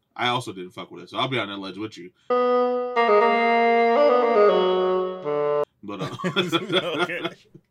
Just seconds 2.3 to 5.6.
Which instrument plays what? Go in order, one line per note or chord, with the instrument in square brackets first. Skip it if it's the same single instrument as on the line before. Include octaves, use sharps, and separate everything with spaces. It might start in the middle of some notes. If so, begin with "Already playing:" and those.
Already playing: [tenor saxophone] B3
A#3
G#3
A#3
D4
B3
A#3
G#3
F#3
D3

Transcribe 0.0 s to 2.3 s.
I also didn't fuck with it, so I'll be on that ledge with you.